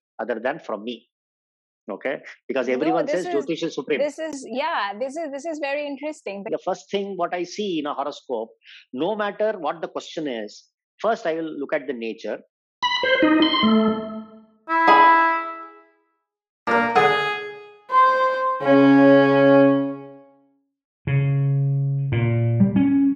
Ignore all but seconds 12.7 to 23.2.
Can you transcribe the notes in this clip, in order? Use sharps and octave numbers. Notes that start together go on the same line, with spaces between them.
B5
C5
D#4
C6
A3
E4
G#4 B5
A#3 D4 A#4
D3 G#4 A4 F#5
C5
C#3 C#4
C#3
A#2
G3
C#4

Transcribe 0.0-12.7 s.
other than from me okay? Because everyone no, says is, jyotish is supreme. this is yeah this is this is very interesting the first thing what i see in a horoscope no matter what the question is first i will look at the nature